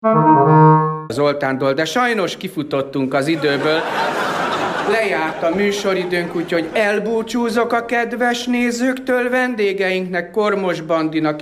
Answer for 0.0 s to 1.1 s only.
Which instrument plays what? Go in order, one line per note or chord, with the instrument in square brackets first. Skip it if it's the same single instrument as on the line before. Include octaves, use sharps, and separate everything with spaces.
[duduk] A3
D#3
D#4
C#3
D#3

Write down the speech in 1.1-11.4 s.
Zoltántól, de sajnos kifutottunk az időből. Lejárt a műsoridőnk, úgyhogy elbúcsúzok a kedves nézőktől, vendégeinknek, Kormos Bandinak